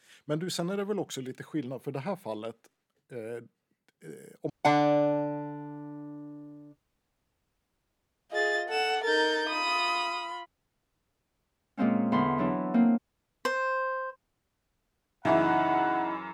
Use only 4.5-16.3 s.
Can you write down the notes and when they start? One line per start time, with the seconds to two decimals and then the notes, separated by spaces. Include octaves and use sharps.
4.65 D3 D4 F#5
8.32 F4 G#4 D#5 A6
8.69 A4 F#5 E7
9.04 D#4 A#4 G6 A6
9.49 F4 B5 D#6
11.77 A#2 G#3 A#3 C4 C#4
12.12 E2 D3 B5 C6
12.38 E3 F#3 D4 E4
12.74 A#3 C4
13.45 C5
15.25 F#2 C#3 E3 D#4 E4 F#4 F#5 B5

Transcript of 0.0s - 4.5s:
Men du, sen är det väl också lite skillnad, för det här fallet, eh, eh, om